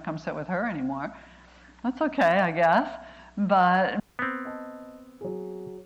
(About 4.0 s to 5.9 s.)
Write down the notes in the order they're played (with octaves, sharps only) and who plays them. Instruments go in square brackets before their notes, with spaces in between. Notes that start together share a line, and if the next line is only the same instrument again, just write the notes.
[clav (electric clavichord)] B3 C4
[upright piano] D#5 A5
F#3 G#4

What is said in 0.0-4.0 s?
come sit with her anymore. That's okay, I guess. But